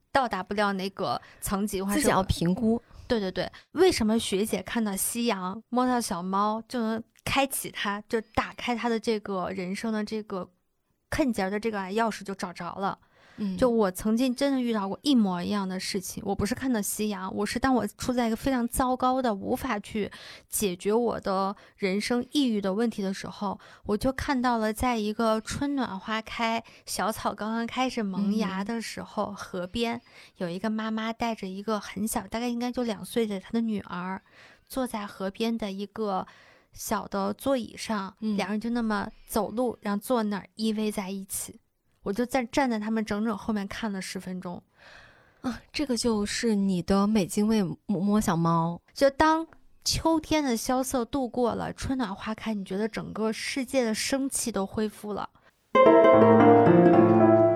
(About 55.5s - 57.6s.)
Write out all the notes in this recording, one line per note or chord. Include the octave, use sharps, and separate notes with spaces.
C5
E4 A#4
C5
A2
A#4
A#3 D4
F3 E4
E4
A2 F4
E4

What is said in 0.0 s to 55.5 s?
到达不了那个层级的话，是自己要评估。对对对。为什么学姐看到夕阳，摸到小猫就能开启它，就打开它的这个人生的这个看节儿的这个钥匙就找着了？嗯就我曾经真的遇到过一模一样的事情，我不是看到夕阳，我是当我处在一个非常糟糕的无法去解决我的人生抑郁的问题的时候，我就看到了在一个春暖花开、小草刚刚开始萌芽的时候，河边有一个妈妈带着一个很小，大概应该就两岁的她的女儿，坐在河边的一个。小的座椅上，嗯两人就那么走路，然后坐那儿依偎在一起。我就在站在他们整整后面看了十分钟。啊，这个就是你的美津卫摸摸小猫。就当秋天的萧瑟度过了，春暖花开，你觉得整个世界的生气都恢复了。